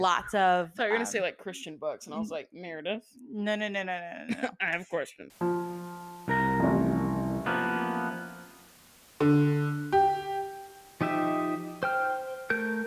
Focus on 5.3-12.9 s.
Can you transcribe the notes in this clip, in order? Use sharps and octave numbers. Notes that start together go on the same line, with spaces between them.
F3
C2 A#4 A#5
A1 F2
F3 A#3 B3
D3
G4
F3 D#4 G4 E5
C5 G5 F6
A3 A#4 G6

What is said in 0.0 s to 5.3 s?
lots of. Thought you're gonna say um, like Christian books, and I was like Meredith. no, no, no, no, no, no, no. I have questions.